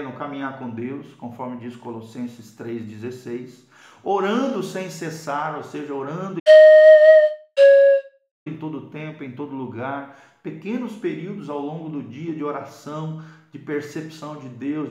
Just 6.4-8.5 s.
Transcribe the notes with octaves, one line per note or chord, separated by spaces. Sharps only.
D#5
C#5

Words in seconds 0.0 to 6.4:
no caminhar com Deus, conforme diz Colossenses 3,16 orando sem cessar, ou seja, orando